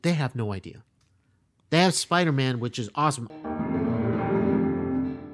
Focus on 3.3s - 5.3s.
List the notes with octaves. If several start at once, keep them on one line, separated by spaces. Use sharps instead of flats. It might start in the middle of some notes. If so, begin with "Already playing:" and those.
Already playing: D#3
D#2 D#3
F2 F3
A2 A3
A#2 A#3
A2 A3
G2 G3
F3
D#2 D#3
G3
F2 F3
G2 G3
F2 F3
D3
C3
D3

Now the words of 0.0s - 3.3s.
They have no idea. They have Spider Man, which is awesome.